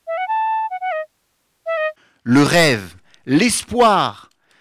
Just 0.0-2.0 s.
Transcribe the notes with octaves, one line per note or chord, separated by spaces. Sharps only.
E5
F#5
A5
F#5
F#5
D#5
E5
D#5